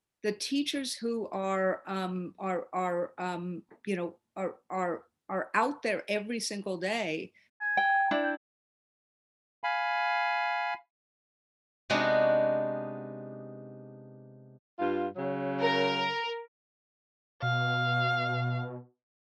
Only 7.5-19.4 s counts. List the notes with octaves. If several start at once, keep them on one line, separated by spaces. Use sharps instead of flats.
G#5
G5
D4 E4
G5
F5 G#5 B5
C3 G#3 B3 D4 D#4 F#4
G2 F4
C#3 F#3
A#4
B2 F5